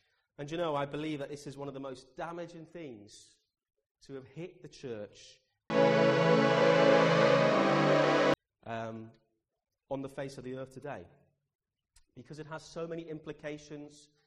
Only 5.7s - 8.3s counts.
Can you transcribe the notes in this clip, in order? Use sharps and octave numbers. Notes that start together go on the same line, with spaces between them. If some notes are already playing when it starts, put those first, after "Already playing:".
Already playing: C#3 E3 A3 C#4 B4 C#5
C5 D5
C#5 D#5
D3 G3 C4 E4
B4 C#5